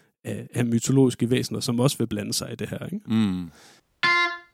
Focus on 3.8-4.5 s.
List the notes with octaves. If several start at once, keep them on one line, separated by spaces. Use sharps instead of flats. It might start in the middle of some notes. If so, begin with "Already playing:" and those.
F4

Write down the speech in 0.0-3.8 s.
af, af mytologiske væsener, som også vil blande sig i det her. Ikke? Mm.